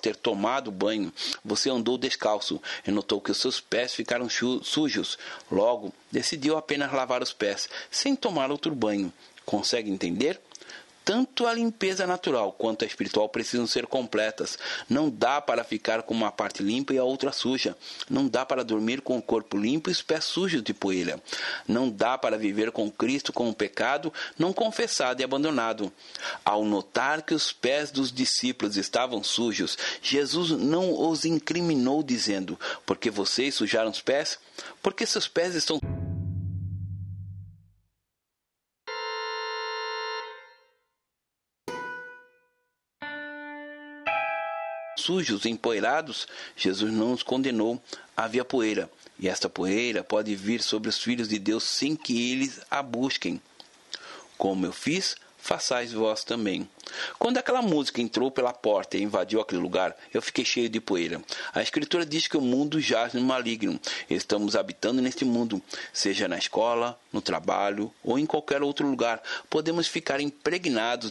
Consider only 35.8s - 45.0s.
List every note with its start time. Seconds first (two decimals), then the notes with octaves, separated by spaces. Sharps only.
35.82 G1 F2 C#3 E3
38.88 A4 B4 C5 A#5 C6 F6
41.68 B4
43.02 D4
44.07 E5 G5 G#5